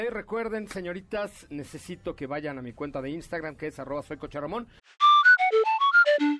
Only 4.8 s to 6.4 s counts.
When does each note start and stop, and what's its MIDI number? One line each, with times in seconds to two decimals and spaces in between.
5.01 5.23 86
5.24 5.34 90
5.39 5.49 78
5.52 5.62 69
5.65 5.79 81
5.80 5.92 85
5.93 6.02 89
6.06 6.16 74
6.20 6.32 62